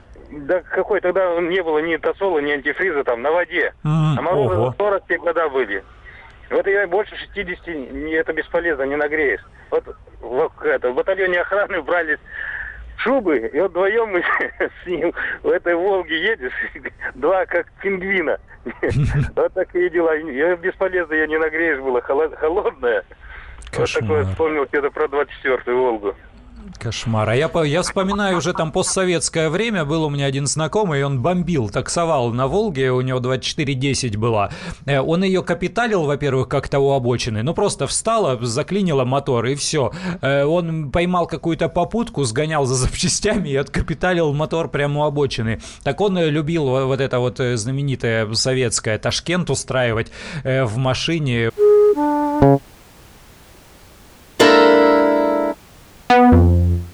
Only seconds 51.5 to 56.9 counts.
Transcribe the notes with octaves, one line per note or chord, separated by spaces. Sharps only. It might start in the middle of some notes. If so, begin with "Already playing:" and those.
G#4
D4
C#3
G#3 A#3 D4 E4 A4 A#4
B3
F2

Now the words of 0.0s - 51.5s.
Да какой тогда не было ни тосола, ни антифриза там на воде. Mm, а морозы 40 года были. Вот я больше 60, это бесполезно, не нагреешь. Вот в, это, в батальоне охраны брались шубы, и вот вдвоем мы с ним в этой Волге едешь, два как пингвина. Вот такие дела. Я бесполезно, я не нагреешь, было холодная. Вот такое вспомнил где-то про 24-ю Волгу. Кошмар. А я, я вспоминаю уже там постсоветское время. Был у меня один знакомый, он бомбил, таксовал на Волге, у него 2410 была. Э, он ее капиталил, во-первых, как-то у обочины. Ну, просто встала, заклинила мотор, и все. Э, он поймал какую-то попутку, сгонял за запчастями и откапиталил мотор прямо у обочины. Так он любил вот это вот знаменитое советское Ташкент устраивать э, в машине.